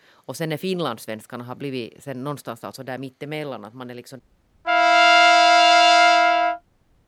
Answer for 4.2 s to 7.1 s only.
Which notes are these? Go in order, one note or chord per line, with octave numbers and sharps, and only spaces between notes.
E4 F5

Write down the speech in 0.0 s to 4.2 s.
Och sen är finlandssvenskarna har blivit sen någonstans alltså där mittemellan att man är liksom